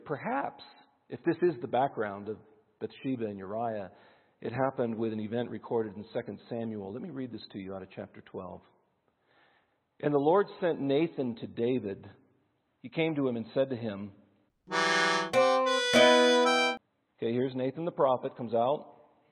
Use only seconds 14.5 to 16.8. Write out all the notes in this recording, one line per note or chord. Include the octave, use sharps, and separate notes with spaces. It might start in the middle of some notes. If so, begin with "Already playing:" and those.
E3 F#3 G3
C4 G4 F#5
B4
B3 E4 D#5
G5 E6